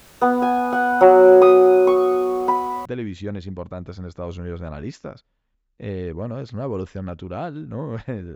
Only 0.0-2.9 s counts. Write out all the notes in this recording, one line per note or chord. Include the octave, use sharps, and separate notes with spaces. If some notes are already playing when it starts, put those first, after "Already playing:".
B3
G#5
F#5
F#3
D#6
C#6
B5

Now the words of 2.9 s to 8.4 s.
televisiones importantes en Estados Unidos de analistas. Eh, bueno, es una evolución natural, ¿no?